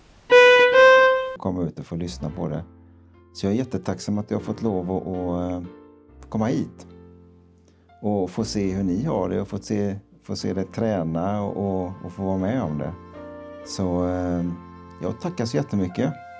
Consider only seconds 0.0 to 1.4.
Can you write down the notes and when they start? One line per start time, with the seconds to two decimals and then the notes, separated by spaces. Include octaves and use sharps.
0.31 B4
0.73 C5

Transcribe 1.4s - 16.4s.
komma ut och få lyssna på det. Så jag är jättetacksam att jag har fått lov att, komma hit och få se hur ni har det och få se, få se det träna och, och få vara med om det. Så jag tackar så jättemycket.